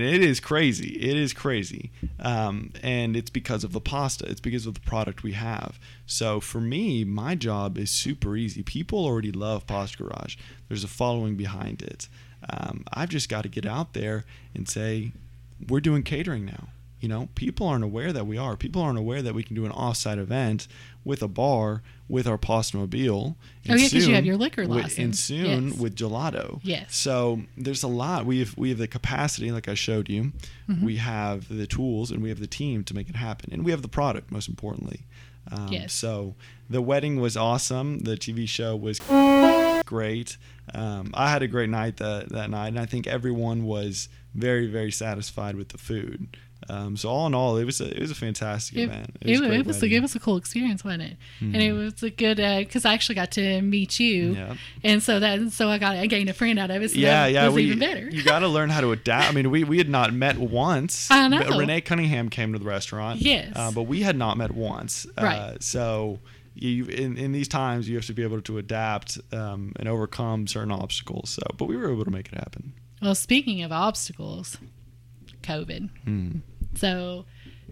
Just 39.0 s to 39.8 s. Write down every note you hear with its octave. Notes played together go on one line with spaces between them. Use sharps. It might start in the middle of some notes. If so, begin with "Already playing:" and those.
C#4
E4